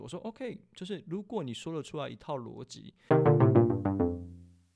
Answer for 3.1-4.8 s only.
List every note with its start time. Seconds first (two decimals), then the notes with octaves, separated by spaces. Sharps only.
3.11 C3 D#3
3.25 A#2 D3
3.40 A2 C3
3.55 G2 A#2
3.70 G2
3.85 G2
4.00 F2